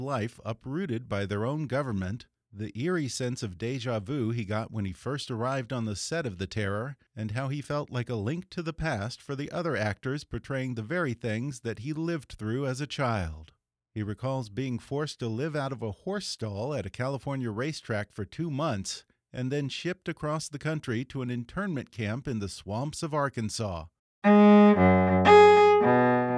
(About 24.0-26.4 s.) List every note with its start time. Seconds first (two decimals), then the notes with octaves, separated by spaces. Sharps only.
24.24 G#3
24.77 F#2
25.25 G#4
25.81 B2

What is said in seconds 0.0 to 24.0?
life uprooted by their own government, the eerie sense of deja vu he got when he first arrived on the set of The Terror, and how he felt like a link to the past for the other actors portraying the very things that he lived through as a child. He recalls being forced to live out of a horse stall at a California racetrack for two months and then shipped across the country to an internment camp in the swamps of Arkansas